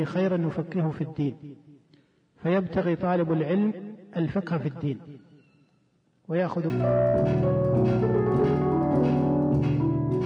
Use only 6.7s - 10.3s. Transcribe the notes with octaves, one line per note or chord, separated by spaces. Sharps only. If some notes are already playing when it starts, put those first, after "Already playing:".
Already playing: B1 B2 F#3
E5
D5
E1 D2 D3 F#3
C#5
B1 A2 F#3
A4
G#4
F#4
E2 D3 F#3
G#4
F#4
E4
D4
E2 D3 F#3 C#4
B3
C#4
D4
E1 D2 D3
E4
B2 F#3